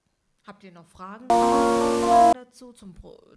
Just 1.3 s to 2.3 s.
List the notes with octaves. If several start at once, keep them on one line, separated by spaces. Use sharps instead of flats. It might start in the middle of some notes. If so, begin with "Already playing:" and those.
Already playing: A#3 D4 F4
C4
C#4
D4
F4
E4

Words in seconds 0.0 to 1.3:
Habt ihr noch Fragen